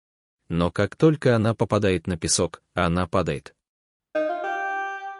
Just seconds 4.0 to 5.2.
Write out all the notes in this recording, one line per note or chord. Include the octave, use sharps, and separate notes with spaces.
D#4
F4
G4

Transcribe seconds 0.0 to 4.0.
Но как только она попадает на песок, она падает.